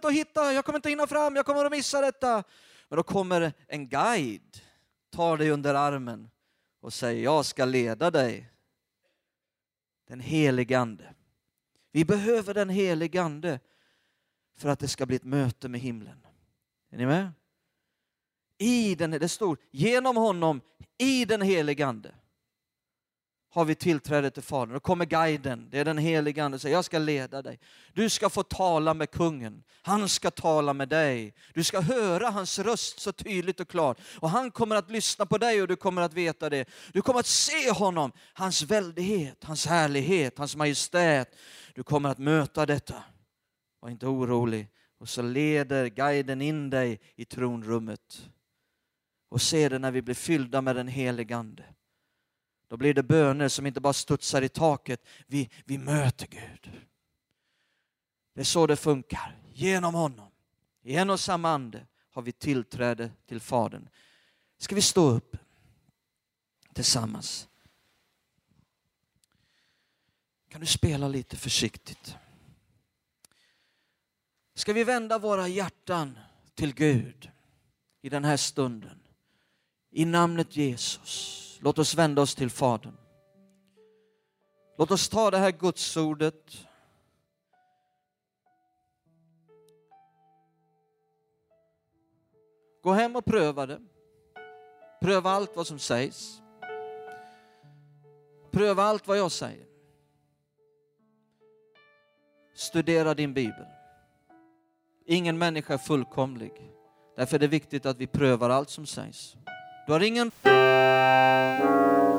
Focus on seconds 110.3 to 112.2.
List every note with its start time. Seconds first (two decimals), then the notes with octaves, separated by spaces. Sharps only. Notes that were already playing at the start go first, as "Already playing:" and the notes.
110.46 C3 C4 G4
111.57 G2 C#3